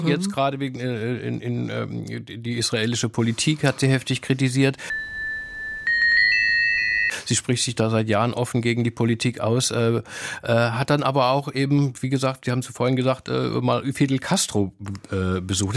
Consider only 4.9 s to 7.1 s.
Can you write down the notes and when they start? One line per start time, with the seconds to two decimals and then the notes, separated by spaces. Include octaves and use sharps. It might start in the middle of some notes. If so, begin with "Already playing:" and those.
Already playing: A6
5.87 A#6
6.02 A#6
6.12 A#6
6.17 B6
6.32 E7
6.78 D#7